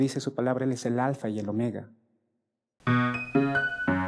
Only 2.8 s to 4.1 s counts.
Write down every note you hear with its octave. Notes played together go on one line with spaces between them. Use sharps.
B2
D#7
C#3
F#6
F#2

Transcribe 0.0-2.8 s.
dice su palabra, Él es el alfa y el omega.